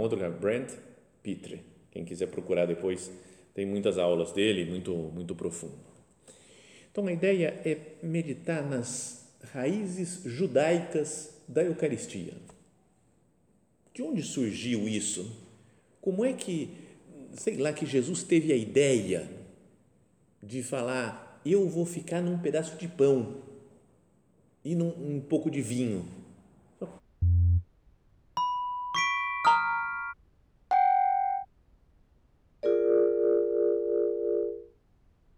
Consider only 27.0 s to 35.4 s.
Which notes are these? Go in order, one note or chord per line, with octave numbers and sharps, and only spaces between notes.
F2
B5
C#6 B6 D7
A#5 D#6 F6
F#5 G5
F4 G#4 A#4 D5